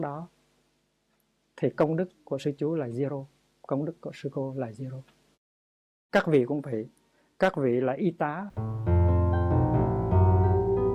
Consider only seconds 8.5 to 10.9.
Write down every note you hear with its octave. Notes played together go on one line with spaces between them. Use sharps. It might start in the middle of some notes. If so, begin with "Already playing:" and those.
A2
F2
C4
G5
B1
A1
F#2
G4
B3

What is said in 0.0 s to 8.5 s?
đó, thì công đức của sư chú là zero, công đức của sư cô là zero. Các vị cũng vậy, các vị là y tá,